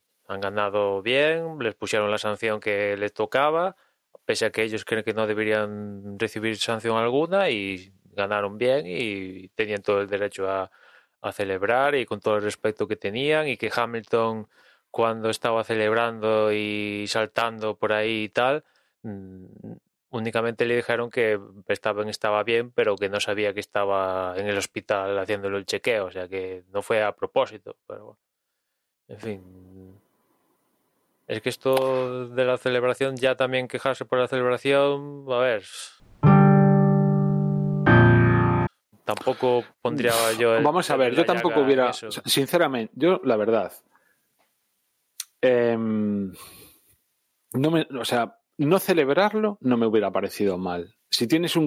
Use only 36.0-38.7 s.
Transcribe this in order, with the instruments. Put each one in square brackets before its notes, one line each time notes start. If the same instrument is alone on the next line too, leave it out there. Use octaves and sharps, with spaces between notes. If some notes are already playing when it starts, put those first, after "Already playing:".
[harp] D3 G3
[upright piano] A#1 F2 [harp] G6